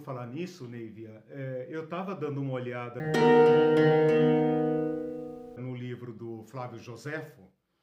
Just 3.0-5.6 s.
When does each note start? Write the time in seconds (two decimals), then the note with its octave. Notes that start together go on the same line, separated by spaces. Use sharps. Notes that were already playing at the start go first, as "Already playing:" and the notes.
Already playing: D#3
3.14 B3 A#4
3.46 D#3
3.77 D#3
4.09 B3